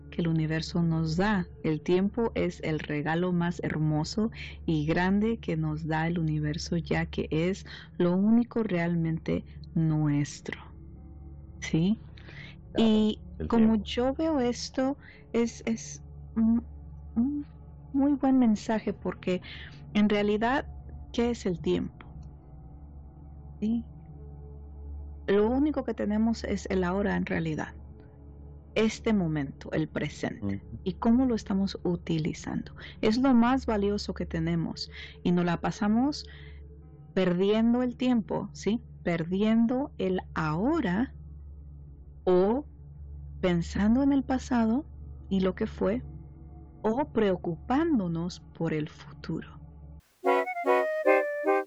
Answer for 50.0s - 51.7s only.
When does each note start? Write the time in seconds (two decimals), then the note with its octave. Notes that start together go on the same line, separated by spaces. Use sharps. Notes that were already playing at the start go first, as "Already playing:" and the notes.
50.24 C#4 F#4 B4 F5
50.35 E5
50.44 F#5
50.54 F5
50.64 C#4 F#4 B4 D#5
51.04 D#4 G4 C5 D5
51.44 D#4 G4 C5